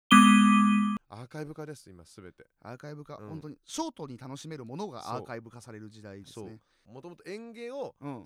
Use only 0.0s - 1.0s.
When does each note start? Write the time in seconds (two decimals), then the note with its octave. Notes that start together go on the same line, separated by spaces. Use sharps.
0.11 G#3 B3 D6 D#7 G7